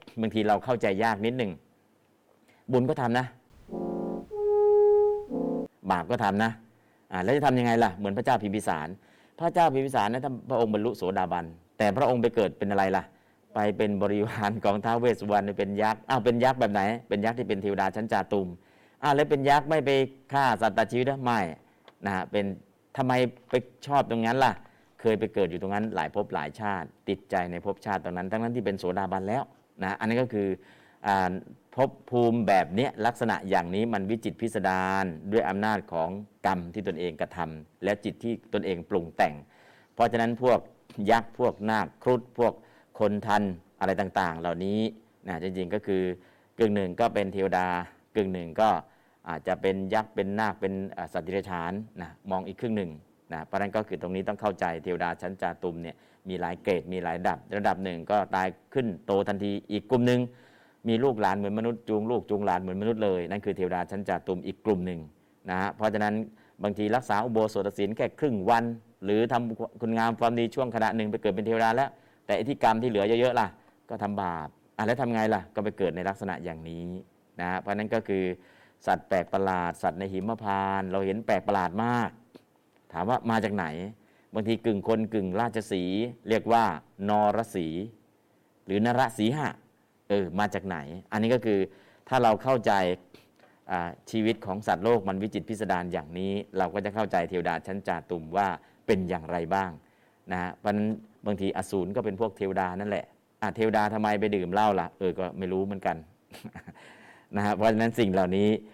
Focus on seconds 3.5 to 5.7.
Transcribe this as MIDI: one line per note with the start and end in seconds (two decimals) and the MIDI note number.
3.70 4.18 53
3.70 4.18 55
3.70 4.18 57
3.70 4.18 61
3.70 4.18 65
4.33 5.22 68
5.29 5.63 53
5.29 5.63 57
5.29 5.63 59
5.29 5.63 61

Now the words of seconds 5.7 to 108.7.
บาปก็ทำนะอ่าแล้วจะทำยังไงล่ะ เหมือนพระเจ้าพิมพิสารพระเจ้าพิมพิสารนะท่านพระองค์บรรลุโสดาบันแต่พระองค์ไปเกิดเป็นอะไรล่ะไปเป็นบริวารของท้าวเวสสุวรรณเป็นยักษ์อ้าวเป็นยักษ์แบบไหน เป็นยักษ์ที่เป็นเทวดาชั้นจาตุมอ่าแล้วเป็นยักษ์ไม่ไปฆ่าสัตว์ตัดชีวิตไม่นะฮะเป็นทำไมไปชอบตรงนั้นล่ะเคยไปเกิดอยู่ตรงนั้นหลายภพหลายชาติ ติดใจในภพชาติตรงนั้น ทั้งนั้นที่เป็นโสดาบันแล้วนะอันนี้ก็คือภพภูมิแบบนี้ลักษณะอย่างนี้มันวิจิตพิสดารด้วยอำนาจของกรรมที่ตนเองกระทำและจิตที่ตนเองปรุงแต่งเพราะฉะนั้นพวกยักษ์พวกนาคครุฑพวกคนทันอะไรต่างๆ เหล่านี้นะจริงๆก็คือกึ่งหนึ่งก็เป็นเทวดากึ่งหนึ่งก็อาจจะเป็นยักษ์เป็นนาคเป็นสัตว์ดิเรกชันนะมองอีกครึ่งหนึ่งนะเพราะนั้นก็คือตรงนี้ต้องเข้าใจเทวดาชั้นจาตุมเนี่ยมีหลายเกรดมีหลายระดับ ระดับหนึ่งก็ตายขึ้นโตทันทีอีกกลุ่มหนึ่งมีลูกหลานเหมือนมนุษย์จูงลูกจูงหลานเหมือนมนุษย์เลยนั่นคือเทวดาชั้นจาตุมอีกกลุ่มหนึ่งนะฮะเพราะฉะนั้นบางทีรักษาอุโบสถศีลแค่ครึ่งวันหรือทำคุณงามความดีช่วงขณะหนึ่งไปเกิดเป็นเทวดาแล้วแต่อิทธิกรรมที่เหลือเยอะๆล่ะก็ทำบาปอะแล้วทำไงล่ะก็ไปเกิดในลักษณะอย่างนี้นะเพราะนั้นก็คือสัตว์แปลกประหลาด สัตว์ในหิมพาน เราเห็นแปลกประหลาดมากถามว่ามาจากไหนบางทีกึ่งคนกึ่งราชสีเรียกว่านรสีหรือนรสีหะเออมาจากไหนอันนี้ก็คือถ้าเราเข้าใจชีวิตของสัตว์โลกมันวิจิตพิสดารอย่างนี้ เราก็จะเข้าใจเทวดาชั้นจาตุมว่าเป็นอย่างไรบ้างนะเพราะนั้นบางทีอสูรก็เป็นพวกเทวดานั่นแหละเทวดาทำไมไปดื่มเหล้าล่ะเออก็ไม่รู้เหมือนกันนะฮะเพราะฉะนั้นสิ่งเหล่านี้